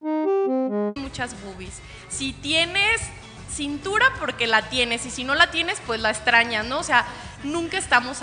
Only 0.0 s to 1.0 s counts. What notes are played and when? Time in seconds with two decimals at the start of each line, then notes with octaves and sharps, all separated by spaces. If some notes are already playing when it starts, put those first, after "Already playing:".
0.04 D#4
0.25 G4
0.46 C4
0.68 G#3